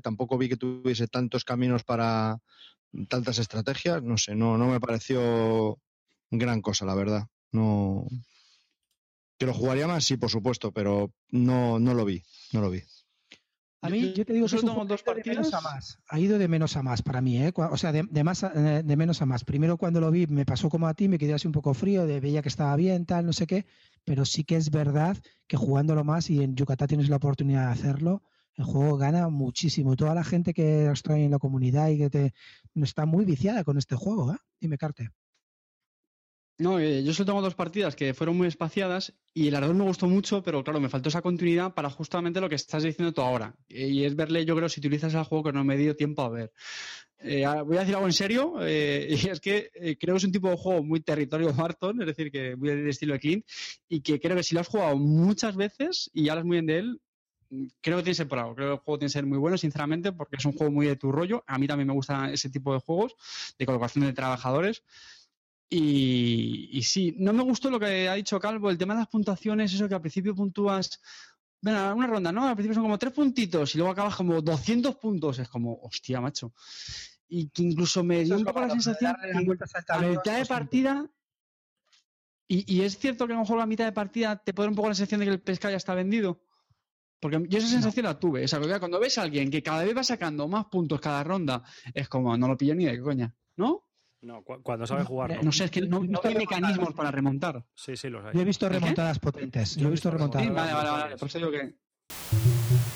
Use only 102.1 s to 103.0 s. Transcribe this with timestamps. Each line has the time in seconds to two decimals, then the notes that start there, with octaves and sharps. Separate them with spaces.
102.32 A2
102.45 B2
102.50 A#2
102.70 B2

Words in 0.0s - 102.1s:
tampoco vi que tuviese tantos caminos para tantas estrategias. No sé, no, no me pareció gran cosa, la verdad. No. Que lo jugaría más, sí, por supuesto, pero no, no lo vi, no lo vi. A mí, yo te digo que es un dos de menos a más. Ha ido de menos a más para mí, ¿eh? O sea, de, de más a- eh, de menos a más. Primero cuando lo vi me pasó como a ti, me quedé así un poco frío, de veía que estaba bien, tal, no sé qué, pero sí que es verdad que jugándolo más y en Yucatán tienes la oportunidad de hacerlo, el juego gana muchísimo. Toda la gente que está en la comunidad y que te está muy viciada con este juego, ¿eh? Dime, Carte. No, eh, yo solo tengo dos partidas que fueron muy espaciadas y el ardor me gustó mucho, pero claro, me faltó esa continuidad para justamente lo que estás diciendo tú ahora. Eh, Y es verle, yo creo, si utilizas el juego que no me dio tiempo a ver. Eh, voy a decir algo en serio, y es que creo que es un tipo de juego muy territorio Barton, es decir, que muy del estilo de Clint, y que creo que si lo has jugado muchas veces y hablas muy bien de él, creo que tiene que ser por algo. Creo que el juego tiene que ser muy bueno, sinceramente, porque es un juego muy de tu rollo. A mí también me gusta ese tipo de juegos, de colocación de trabajadores. Y, y sí, no me gustó lo que ha dicho Calvo, el tema de las puntuaciones, eso que al principio puntúas, venga, una ronda, ¿no? Al principio son como tres puntitos y luego acabas como 200 puntos, es como, hostia, macho. Y que incluso me dio un poco la sensación que a mitad de partida, y, y es cierto que a lo mejor a mitad de partida te puede dar un poco la sensación de que el pescado ya está vendido. Porque yo esa sensación la tuve. O sea, cuando ves a alguien que cada vez va sacando más puntos cada ronda, es como, no lo pillo ni de coña, ¿no? No, cu- cuando sabe jugar. No sé, es que no, no hay mecanismos para remontar. Sí, sí, los hay. Yo he visto ¿El qué? remontadas potentes. Yo he visto Sí, remontadas. vale, vale, vale. Por eso digo que.